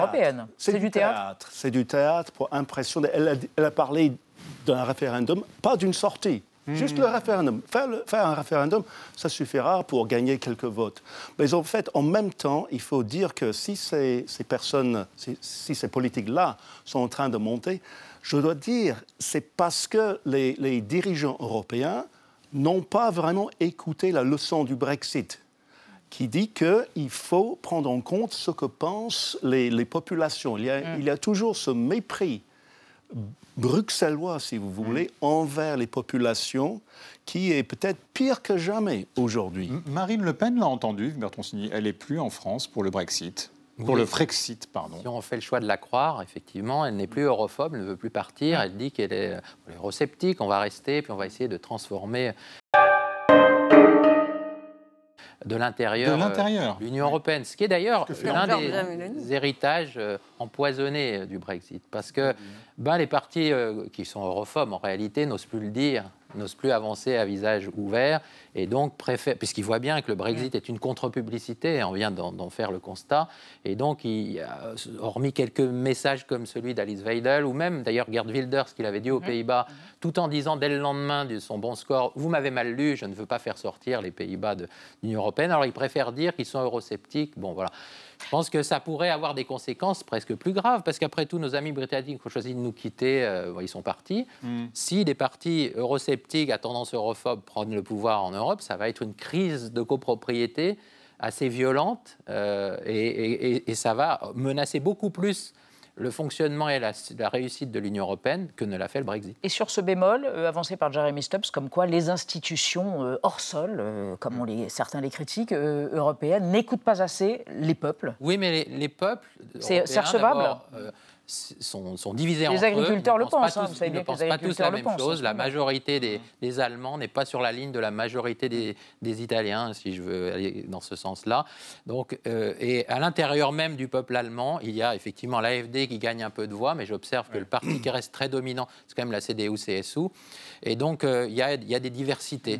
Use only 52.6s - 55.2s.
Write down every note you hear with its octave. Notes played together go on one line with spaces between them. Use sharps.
D5 G5 G#5
D4 C5 D#5 C6
D4 D#4 G#4 A4 D#5
D#5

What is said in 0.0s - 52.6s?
européenne. C'est du, théâtre. C'est du théâtre pour impressionner. Elle a, elle a parlé d'un référendum, pas d'une sortie. Hmm. Juste le référendum. Faire, faire, un référendum, ça suffira pour gagner quelques votes. Mais en fait, en même temps, il faut dire que si ces, ces personnes, si, si ces politiques-là sont en train de monter, je dois dire, c'est parce que les, dirigeants européens n'ont pas vraiment écouté la leçon du Brexit, qui dit qu'il faut prendre en compte ce que pensent les, populations. Il y, a, mm. il y, a, toujours ce mépris bruxellois, si vous voulez, mm. envers les populations, qui est peut-être pire que jamais aujourd'hui. Marine Le Pen l'a entendu, Bertrand Signy, elle n'est plus en France pour le Brexit. Pour le Frexit, pardon. Si on fait le choix de la croire, effectivement, elle n'est plus europhobe, elle ne veut plus partir. Elle dit qu'elle est, eurosceptique, on va rester, puis on va essayer de transformer